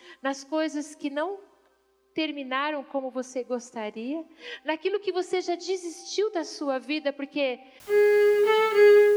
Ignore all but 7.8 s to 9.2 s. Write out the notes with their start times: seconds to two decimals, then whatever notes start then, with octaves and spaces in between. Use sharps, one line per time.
7.88 G#4
8.45 A4
8.74 G#4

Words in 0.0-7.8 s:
nas coisas que não terminaram como você gostaria, naquilo que você já desistiu da sua vida, porque